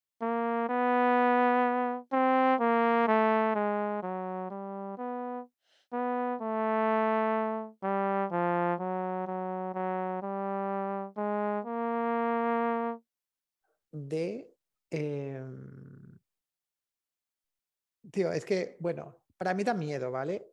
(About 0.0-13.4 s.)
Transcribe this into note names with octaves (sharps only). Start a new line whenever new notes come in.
A#3
B3
C4
A#3
A3
G#3
F#3
G3
B3
B3
A3
G3
F3
F#3
F#3
F#3
G3
G#3
A#3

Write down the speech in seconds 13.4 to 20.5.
de... em, Tío, es que, bueno, para mí da miedo, ¿vale?